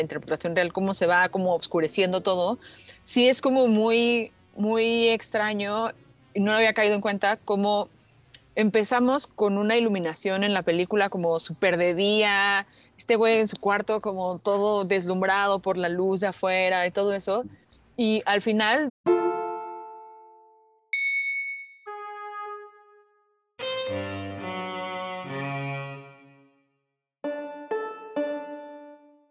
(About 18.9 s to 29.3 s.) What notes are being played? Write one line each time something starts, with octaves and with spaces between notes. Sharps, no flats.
F4 A4
C#7
G#4
C5
G2
F#3
C#3
D4
A4
D4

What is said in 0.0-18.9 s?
interpretación real, cómo se va como obscureciendo todo. Sí es como muy, muy extraño, y no lo había caído en cuenta, cómo empezamos con una iluminación en la película como súper de día, este güey en su cuarto como todo deslumbrado por la luz de afuera y todo eso. Y al final